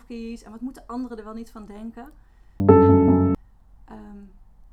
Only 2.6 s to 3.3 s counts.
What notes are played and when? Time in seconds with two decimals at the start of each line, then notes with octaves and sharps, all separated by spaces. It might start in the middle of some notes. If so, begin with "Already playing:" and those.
Already playing: G2
2.69 F#2 A4
2.89 F#2
3.08 F#2